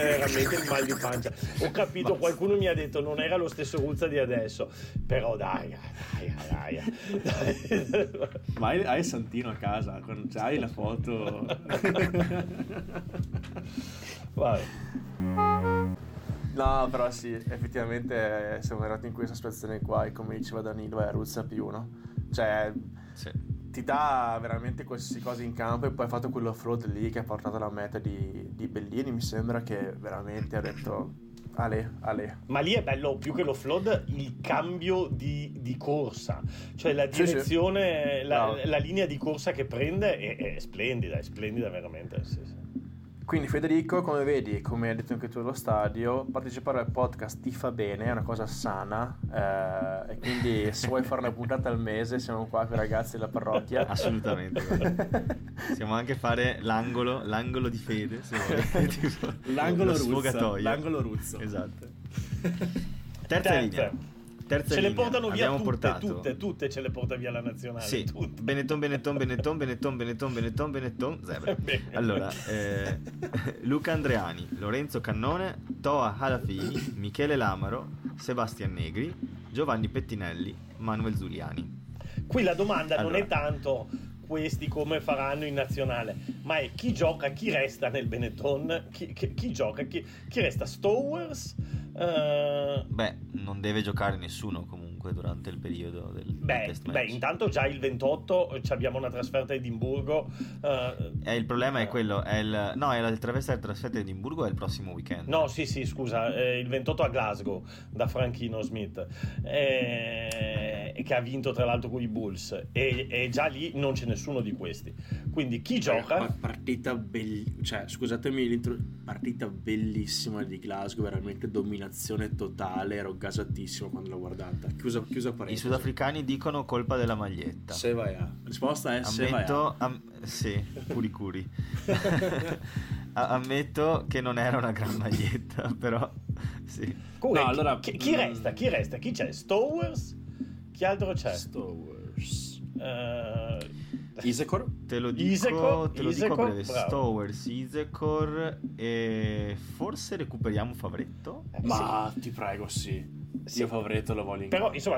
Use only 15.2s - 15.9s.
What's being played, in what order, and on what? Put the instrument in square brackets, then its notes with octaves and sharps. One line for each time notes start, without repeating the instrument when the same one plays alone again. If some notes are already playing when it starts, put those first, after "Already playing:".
Already playing: [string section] F#2
[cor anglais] G#4
A#4